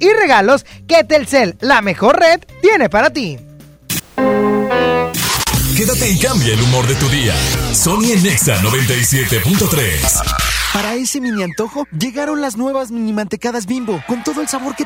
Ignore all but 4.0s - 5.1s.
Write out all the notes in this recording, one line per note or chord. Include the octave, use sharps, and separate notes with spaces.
C3 G#3 C4
E2 B3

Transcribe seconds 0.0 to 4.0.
y regalos que Telcel, la mejor red, tiene para ti.